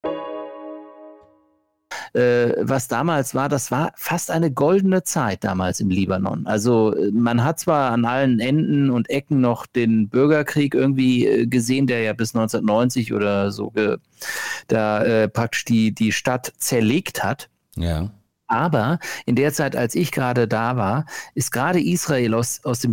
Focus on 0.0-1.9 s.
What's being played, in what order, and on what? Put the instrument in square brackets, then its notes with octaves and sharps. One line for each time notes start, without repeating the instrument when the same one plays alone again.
[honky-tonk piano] D#4 G#4 B4 C#5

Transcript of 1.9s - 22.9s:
äh, was damals war, das war fast eine goldene Zeit damals im Libanon. Also äh, man hat zwar an allen Enden und Ecken noch den Bürgerkrieg irgendwie äh, gesehen, der ja bis 1990 oder so da äh, praktisch die, die Stadt zerlegt hat. Ja. Aber in der Zeit, als ich gerade da war, ist gerade Israel aus, aus dem